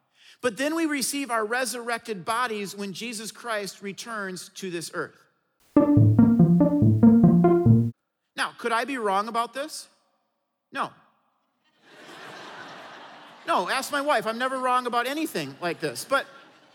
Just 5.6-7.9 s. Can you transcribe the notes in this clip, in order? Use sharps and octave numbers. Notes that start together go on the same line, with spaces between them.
D4
A2
A#3
F3
D4
A2
A#3
F3
F4
A#2